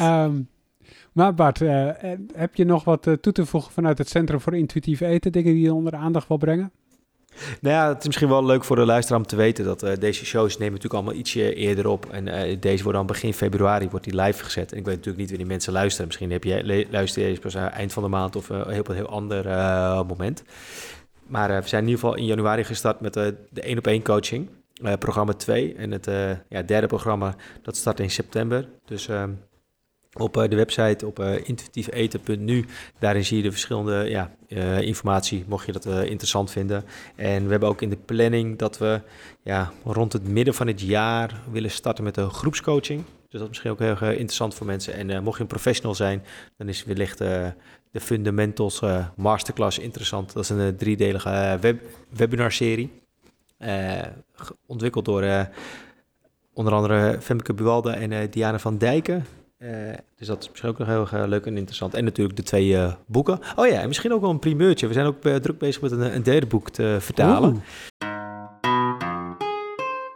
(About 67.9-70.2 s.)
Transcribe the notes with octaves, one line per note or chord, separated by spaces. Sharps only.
G#2
B2
F2
G#4
C5